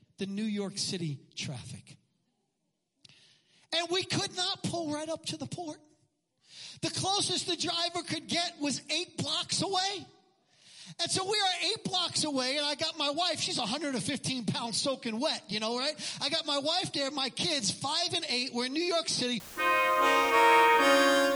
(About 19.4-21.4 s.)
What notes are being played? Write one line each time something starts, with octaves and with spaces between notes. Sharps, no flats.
D#4 F4 C5 D#5
C#4 D#4 A#4
E4 A#4 C#5
C#4 D4 F4 C#5 G6